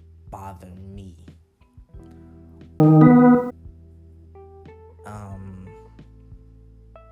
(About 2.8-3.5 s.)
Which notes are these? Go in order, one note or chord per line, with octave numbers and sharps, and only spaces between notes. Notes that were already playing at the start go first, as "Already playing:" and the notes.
Already playing: D#3
B3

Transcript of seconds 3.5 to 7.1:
Um,